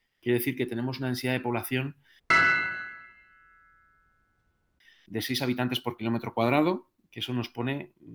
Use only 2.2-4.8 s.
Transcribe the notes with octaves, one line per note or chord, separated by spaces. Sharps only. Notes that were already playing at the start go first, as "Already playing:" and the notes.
E6 F#6 G#6 B6 C7 E7